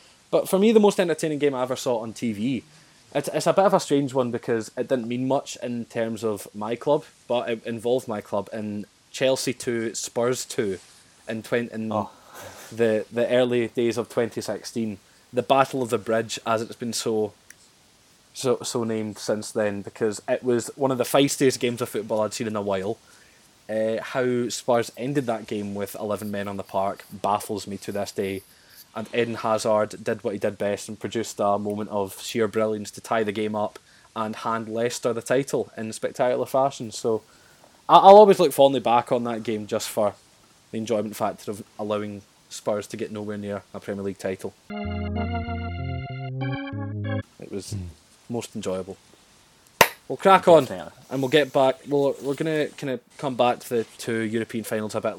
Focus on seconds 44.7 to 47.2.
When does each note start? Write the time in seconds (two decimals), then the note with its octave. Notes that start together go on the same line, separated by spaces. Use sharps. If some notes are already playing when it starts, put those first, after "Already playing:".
Already playing: G#3 F5
44.85 F2
45.16 A#3 F5
45.47 F2
45.79 C3
46.10 C3
46.41 C#4 G5
46.72 G#2
47.04 C4 C#5